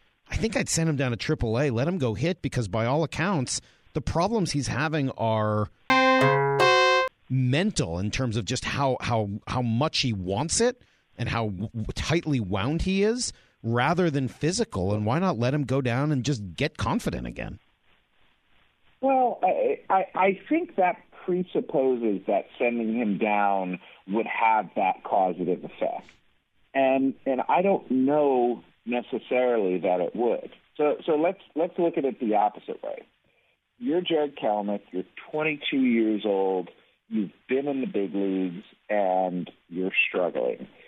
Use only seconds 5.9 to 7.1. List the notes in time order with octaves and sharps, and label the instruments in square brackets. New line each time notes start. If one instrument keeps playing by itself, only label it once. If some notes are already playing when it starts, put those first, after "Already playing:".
Already playing: [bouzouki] C4 [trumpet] C5
[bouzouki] C#3
[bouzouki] F#4 [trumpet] C5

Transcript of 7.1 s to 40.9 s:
mental in terms of just how how how much he wants it and how tightly wound he is rather than physical and why not let him go down and just get confident again Well, I, I, I think that presupposes that sending him down would have that causative effect, and and I don't know necessarily that it would. So so let's let's look at it the opposite way. You're Jarred Kelenic. You're 22 years old. You've been in the big leagues and you're struggling,